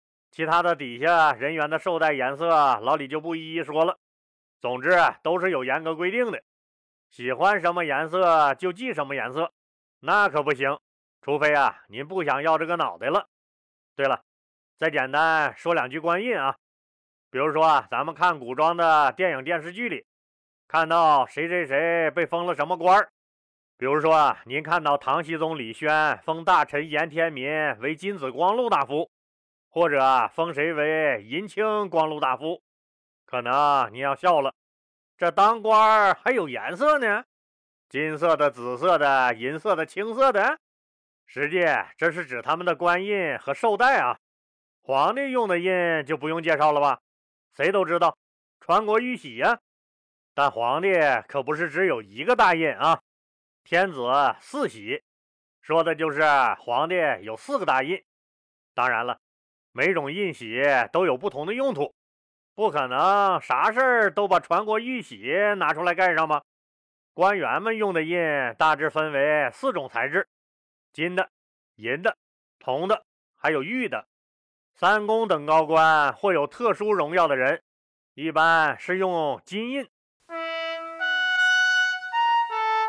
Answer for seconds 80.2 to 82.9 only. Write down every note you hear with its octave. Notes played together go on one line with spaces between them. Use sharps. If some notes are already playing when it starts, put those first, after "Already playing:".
E4
F#5
F#5
A#5
A4